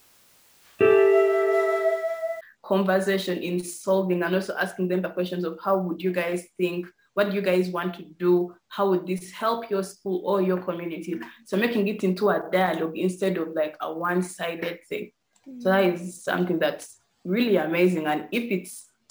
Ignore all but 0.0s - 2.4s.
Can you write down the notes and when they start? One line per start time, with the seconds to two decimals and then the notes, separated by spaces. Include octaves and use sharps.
0.81 G4 A4 E5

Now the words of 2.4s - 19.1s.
conversation in solving and also asking them the questions of how would you guys think what do you guys want to do? How would this help your school or your community? So making it into a dialogue instead of like a one-sided thing. Mm-hmm. So that is something that's really amazing. And if it's